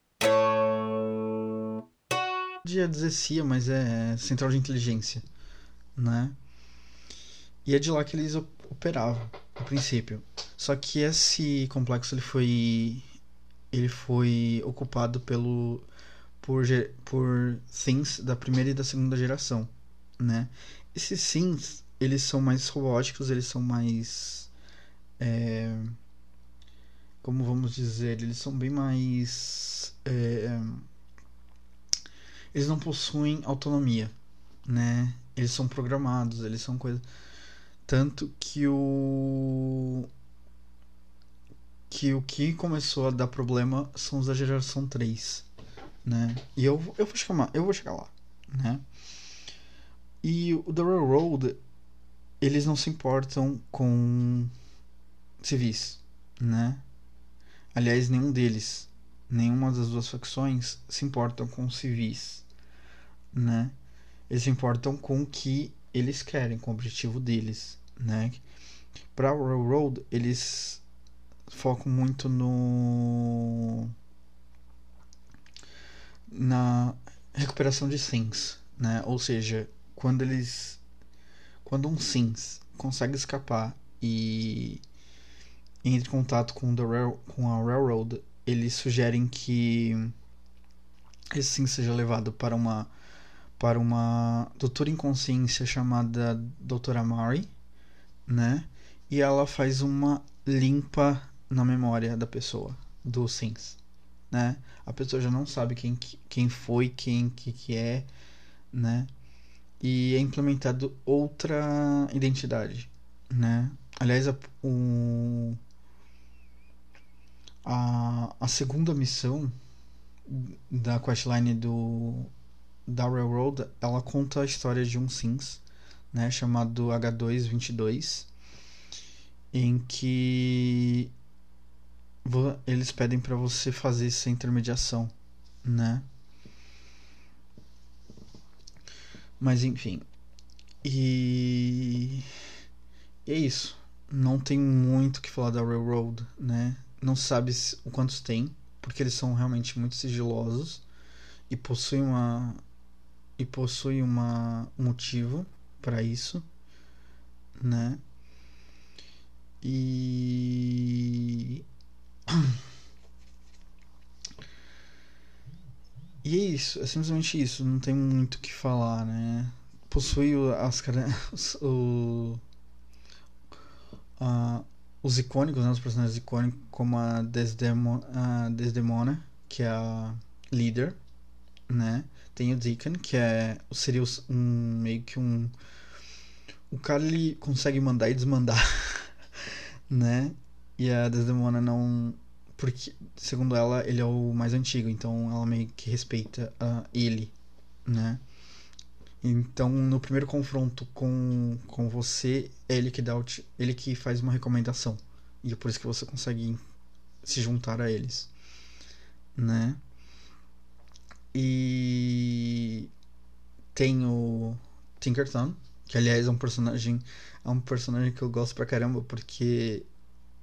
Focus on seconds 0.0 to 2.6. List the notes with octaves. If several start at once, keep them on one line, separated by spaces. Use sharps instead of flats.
A2 A3 E4 C#5
F#4